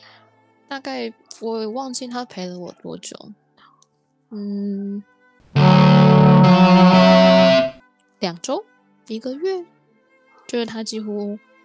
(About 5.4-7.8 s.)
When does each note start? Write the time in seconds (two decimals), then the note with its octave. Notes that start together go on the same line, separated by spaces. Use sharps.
5.56 D2 F#3
6.43 F3
6.93 C4 E5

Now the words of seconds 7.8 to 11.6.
两周，一个月，就是他几乎